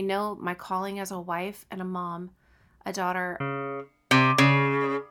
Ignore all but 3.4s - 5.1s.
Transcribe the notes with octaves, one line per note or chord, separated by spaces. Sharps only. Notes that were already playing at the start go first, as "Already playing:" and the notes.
Already playing: C#3
C3
C#3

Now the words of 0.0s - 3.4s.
know my calling as a wife and a mom, a daughter,